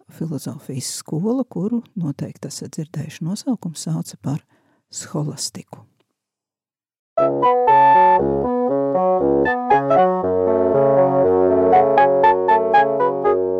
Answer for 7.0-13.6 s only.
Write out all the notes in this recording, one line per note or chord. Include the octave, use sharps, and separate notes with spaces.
C#2 E5
B3 B5
C#3 A5
F#3
C#2
B3
C#3
F#3
C#2
B3 A5
C#3 G#5
E5
F#3 F#5
F#2
A3
C#3
F#3
F#2
A3
C#3 F#5
F#3 G#5
F#2 A5
A3 A5
C#3 G#5
F#3 B4
F#2 G#4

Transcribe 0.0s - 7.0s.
filozofijas skola, kuru noteikti esat dzirdējuši nosaukumu sauca par scholastiku.